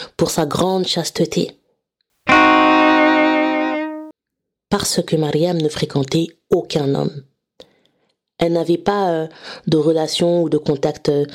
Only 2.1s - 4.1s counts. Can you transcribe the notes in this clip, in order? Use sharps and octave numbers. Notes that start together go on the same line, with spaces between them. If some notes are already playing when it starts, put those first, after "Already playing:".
C4 D#4 F#4